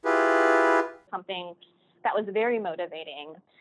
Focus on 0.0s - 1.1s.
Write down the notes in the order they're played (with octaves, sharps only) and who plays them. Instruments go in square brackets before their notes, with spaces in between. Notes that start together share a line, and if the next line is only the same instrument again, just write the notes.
[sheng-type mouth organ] E4 F4 G4 G#4 B4